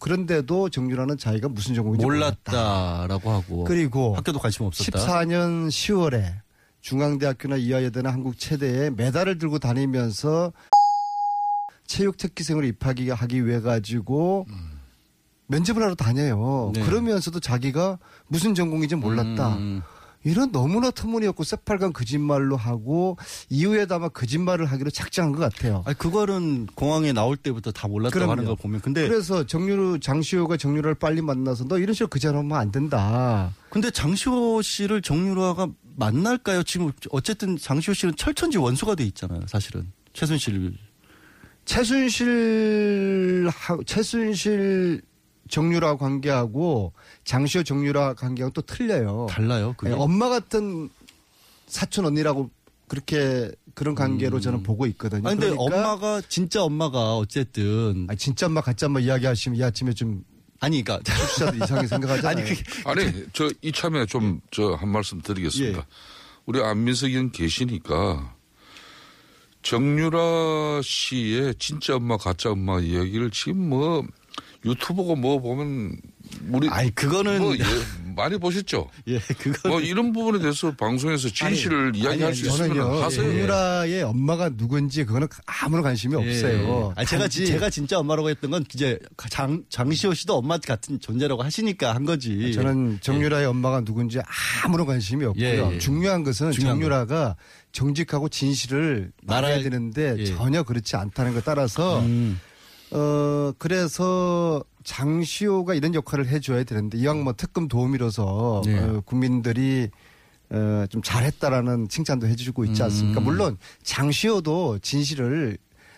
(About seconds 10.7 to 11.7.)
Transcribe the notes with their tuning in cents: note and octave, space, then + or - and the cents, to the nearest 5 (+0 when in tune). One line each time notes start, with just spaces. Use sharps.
G#5 -20